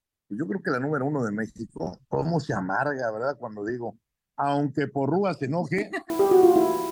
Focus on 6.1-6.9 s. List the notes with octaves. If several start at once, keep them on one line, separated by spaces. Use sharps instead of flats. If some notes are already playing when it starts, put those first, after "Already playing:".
Already playing: E4
G4
F#4
F4
E4